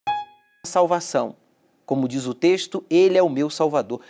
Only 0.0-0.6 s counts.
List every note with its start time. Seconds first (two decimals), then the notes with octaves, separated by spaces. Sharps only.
0.07 G#5